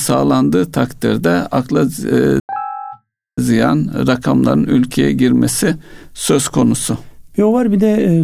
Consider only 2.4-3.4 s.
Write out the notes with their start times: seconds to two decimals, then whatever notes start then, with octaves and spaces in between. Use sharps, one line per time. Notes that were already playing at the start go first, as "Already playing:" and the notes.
2.49 G5
2.53 G#5
2.56 E6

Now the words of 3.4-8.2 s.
ziyan rakamların ülkeye girmesi söz konusu. Bir o var bir de e,